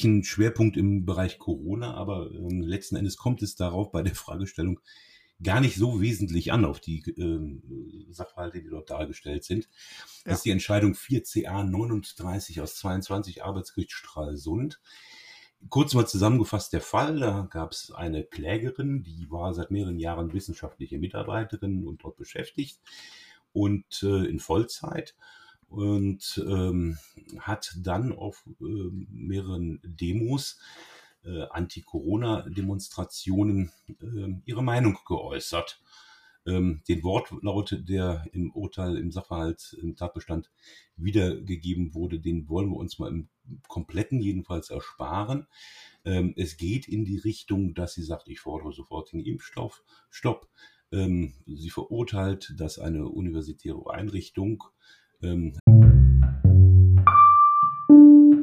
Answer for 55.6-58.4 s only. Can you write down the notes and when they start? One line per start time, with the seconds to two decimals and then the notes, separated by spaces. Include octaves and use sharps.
55.67 A2
55.85 C2
56.45 F#2
57.07 D6
57.90 D4